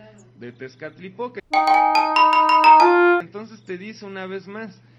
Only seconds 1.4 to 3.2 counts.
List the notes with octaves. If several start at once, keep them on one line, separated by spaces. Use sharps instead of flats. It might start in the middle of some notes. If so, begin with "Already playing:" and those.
D#4 G5
G5
G#5
A5
B5
B5
B5
A#5
F4 A5